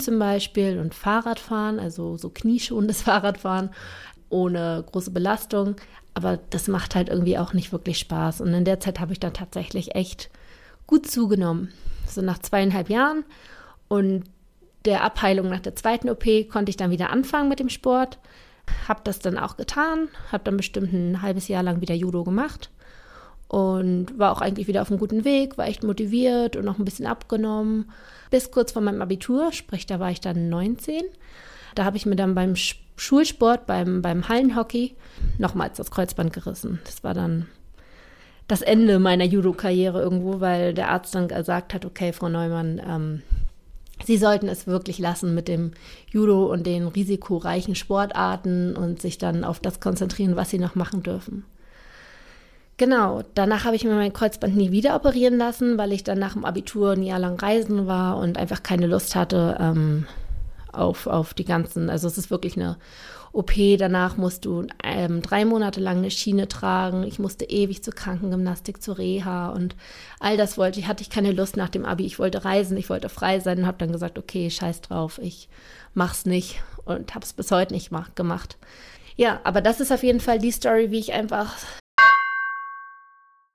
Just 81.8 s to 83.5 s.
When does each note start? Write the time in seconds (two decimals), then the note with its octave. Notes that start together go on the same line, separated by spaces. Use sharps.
81.98 C#6 G6 C7